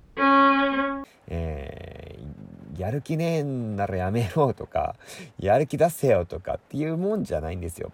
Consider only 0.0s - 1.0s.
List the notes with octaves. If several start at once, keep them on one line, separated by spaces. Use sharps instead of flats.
C#4